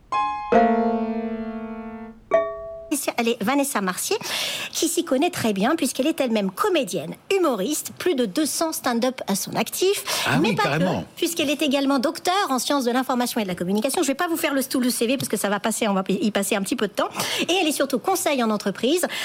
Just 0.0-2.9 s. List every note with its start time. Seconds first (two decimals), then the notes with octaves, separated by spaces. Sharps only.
0.12 G#5 C6
0.52 A3 A#3 A#4 C5 F5
2.31 G#4 E5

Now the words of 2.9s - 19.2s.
allez, Vanessa Marcier, qui s'y connaît très bien puisqu'elle est elle-même comédienne, humoriste, plus de 200 stand-up à son actif. Ah mais oui, pas carrément. que, puisqu'elle est également docteur en sciences de l'information et de la communication. Je vais pas vous faire le tout le CV parce que ça va passer, on va y passer un petit peu de temps. Et elle est surtout conseil en entreprise